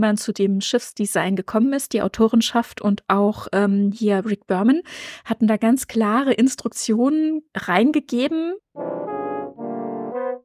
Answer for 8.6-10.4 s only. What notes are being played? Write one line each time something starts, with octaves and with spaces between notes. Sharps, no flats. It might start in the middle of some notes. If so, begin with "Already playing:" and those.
C3 E3 F3 G3 G#3 D4
B1 G2 D3 C#4 F4 G#4
A#2 D3 G3 A3 A#3
B3 C5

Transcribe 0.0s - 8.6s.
man zu dem Schiffsdesign gekommen ist. Die Autorenschaft und auch ähm, hier Rick Berman hatten da ganz klare Instruktionen reingegeben